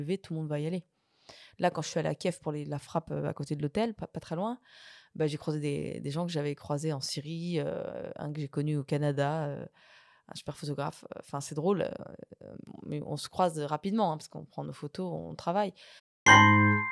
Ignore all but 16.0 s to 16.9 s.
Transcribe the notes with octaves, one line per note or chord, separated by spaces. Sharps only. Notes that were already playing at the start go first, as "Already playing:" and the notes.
G#2 A5 B5 C6 G6 A#6 C7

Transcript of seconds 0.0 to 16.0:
levé, tout le monde va y aller. Là, quand je suis allée à Kiev pour la frappe euh, à côté de l'hôtel, pas, très loin, bah, j'ai croisé des, gens que j'avais croisés en Syrie, euh, un que j'ai connu au Canada, un super photographe. Enfin, c'est drôle, mais on se croise rapidement hein, parce qu'on prend nos photos, on travaille.